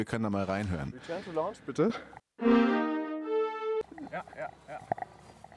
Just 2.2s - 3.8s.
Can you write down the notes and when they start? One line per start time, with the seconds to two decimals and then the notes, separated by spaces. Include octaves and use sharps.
2.43 A#3 C4 G4
2.74 D#4
3.24 A4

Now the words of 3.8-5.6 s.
Ja, ja, ja.